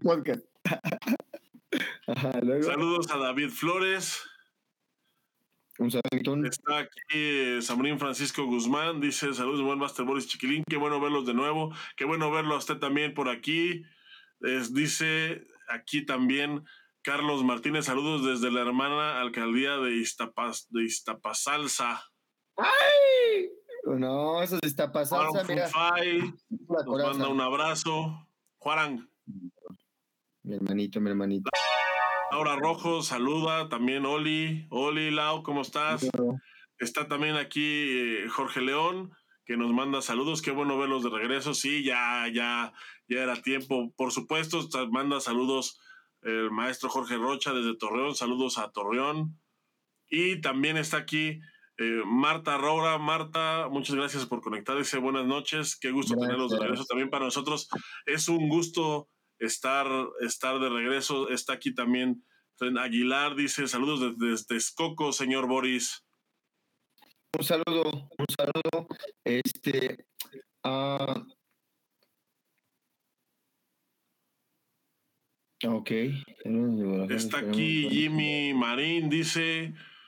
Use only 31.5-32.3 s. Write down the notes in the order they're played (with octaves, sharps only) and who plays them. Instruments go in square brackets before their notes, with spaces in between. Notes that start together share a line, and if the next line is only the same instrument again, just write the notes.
[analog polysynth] C#5 D#5 F#5 A5 A#5 D6